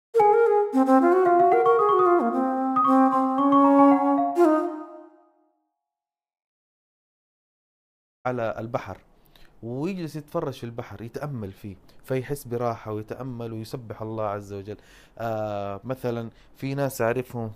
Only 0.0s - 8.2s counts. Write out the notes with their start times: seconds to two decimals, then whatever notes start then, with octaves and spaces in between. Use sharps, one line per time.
0.14 A#4
0.20 G#4 G#5
0.33 A#4
0.46 G#4
0.73 C4
0.86 C4
1.02 F4
1.12 F#4
1.26 F4 F5
1.40 F#4 F5
1.52 A#4 F#5
1.65 A#4 C#6
1.79 G#4 D#6
1.89 F#4 C#6
1.99 D#6
2.06 F4
2.20 A#3
2.33 C4
2.76 D#6
2.85 C4 C#6
3.11 C4 C6
3.38 C#4 C#6
3.52 C#6
3.64 A#5
3.79 G#5
3.91 F#5
4.18 F5
4.36 F4
4.45 D#4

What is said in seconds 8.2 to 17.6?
على البحر ويجلس يتفرج في البحر يتأمل فيه فيحس براحة ويتأمل ويسبح الله عز وجل. آه مثلا في ناس أعرفهم